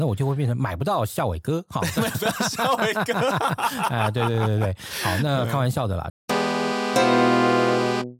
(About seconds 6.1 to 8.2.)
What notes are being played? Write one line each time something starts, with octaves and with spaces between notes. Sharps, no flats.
E2 G#3 B3 G4
B2 E4 F4 C5 F#5